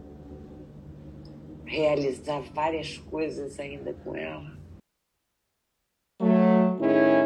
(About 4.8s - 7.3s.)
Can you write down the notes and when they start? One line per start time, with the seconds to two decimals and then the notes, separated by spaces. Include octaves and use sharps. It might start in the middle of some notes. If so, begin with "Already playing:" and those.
6.21 F#3 A3
6.80 A2 D#3 C#4 D#4 E4 G#4